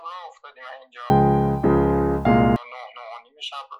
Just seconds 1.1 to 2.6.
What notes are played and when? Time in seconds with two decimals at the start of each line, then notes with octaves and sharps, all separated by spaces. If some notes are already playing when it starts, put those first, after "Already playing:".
Already playing: C#2 C#3 F3 G#3 G5
1.63 C#2 C#3 F3 G#3
2.25 C2 A#2 G#3 F5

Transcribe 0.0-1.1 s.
راه افتادیم اینجا